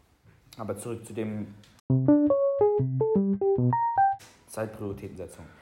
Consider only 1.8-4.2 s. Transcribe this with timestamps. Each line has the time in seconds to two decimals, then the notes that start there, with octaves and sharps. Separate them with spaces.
1.90 C3
2.08 D4
2.30 C#5
2.61 G#4
2.79 C3
3.01 A4
3.16 G3
3.41 G4
3.58 B2
3.73 A#5
3.98 G5